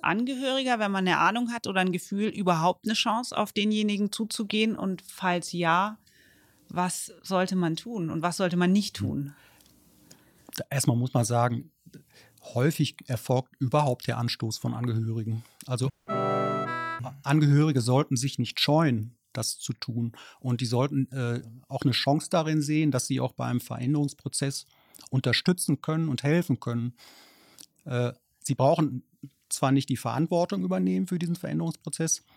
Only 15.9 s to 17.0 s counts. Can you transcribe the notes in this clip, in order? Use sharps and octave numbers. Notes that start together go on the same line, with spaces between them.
B2 D3 G3 E5
E4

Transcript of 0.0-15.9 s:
Angehöriger, wenn man eine Ahnung hat oder ein Gefühl, überhaupt eine Chance, auf denjenigen zuzugehen? Und falls ja, was sollte man tun und was sollte man nicht tun? Erstmal muss man sagen, häufig erfolgt überhaupt der Anstoß von Angehörigen. Also